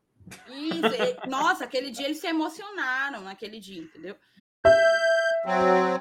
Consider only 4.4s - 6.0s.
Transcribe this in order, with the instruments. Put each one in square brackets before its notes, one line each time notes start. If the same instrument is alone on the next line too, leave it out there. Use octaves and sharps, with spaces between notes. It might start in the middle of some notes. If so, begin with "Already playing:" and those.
[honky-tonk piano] E5 [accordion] G6
[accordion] F#3 C4